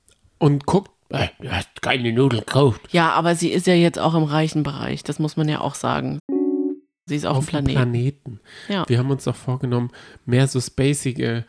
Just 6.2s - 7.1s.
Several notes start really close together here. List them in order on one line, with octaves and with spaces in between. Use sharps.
C#4 F#4 D4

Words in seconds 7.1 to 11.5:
Sie ist auf, Auf dem Planeten. Planeten. Ja. Wir haben uns doch vorgenommen, mehr so spacige.